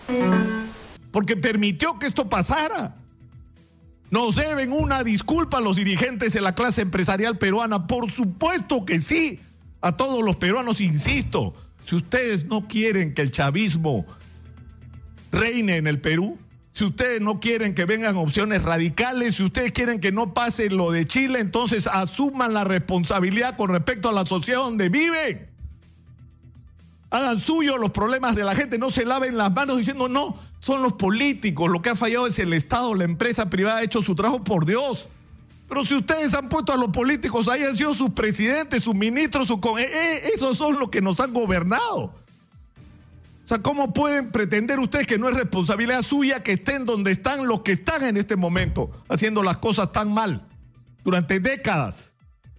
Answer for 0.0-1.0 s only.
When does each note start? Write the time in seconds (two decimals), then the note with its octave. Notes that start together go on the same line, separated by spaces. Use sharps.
0.09 B3
0.20 F#3
0.32 A3